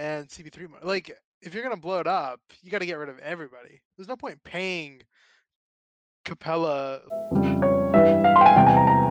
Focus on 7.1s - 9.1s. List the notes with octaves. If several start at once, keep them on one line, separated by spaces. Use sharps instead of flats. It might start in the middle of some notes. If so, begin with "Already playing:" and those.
Already playing: E5
F2 C#3 G3
C#5
G2 E3 G3 E5
F5
C6
G5
G#5
E2 C3 E3 G3 G5
G#5
A#5
A#5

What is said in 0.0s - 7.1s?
and CP3. Like, if you're gonna blow it up, you got to get rid of everybody. There's no point paying Capela